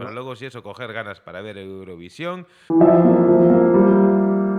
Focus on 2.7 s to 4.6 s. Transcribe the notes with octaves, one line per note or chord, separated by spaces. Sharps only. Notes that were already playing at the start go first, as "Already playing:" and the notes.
Already playing: E3
F3 E5
A#3
F3
A#3
G3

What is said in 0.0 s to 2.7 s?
para luego si eso coger ganas para ver Eurovisión